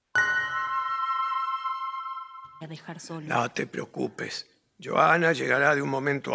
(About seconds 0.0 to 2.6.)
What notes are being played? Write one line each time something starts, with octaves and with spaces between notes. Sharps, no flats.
C6 E6 F#6 A#6